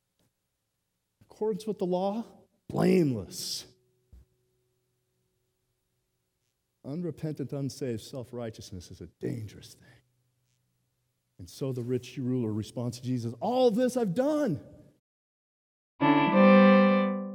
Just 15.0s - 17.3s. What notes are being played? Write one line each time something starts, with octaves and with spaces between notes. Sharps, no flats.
D3 C#4 D4 E4
G3 B3 C5 D5